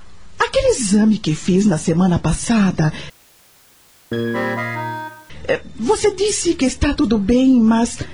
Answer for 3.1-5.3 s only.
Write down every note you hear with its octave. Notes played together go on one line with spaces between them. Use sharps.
A#2 G#6
G3 C4 B5
D#5 F5 B5
D#4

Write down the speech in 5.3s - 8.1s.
eh, você disse que está tudo bem, mas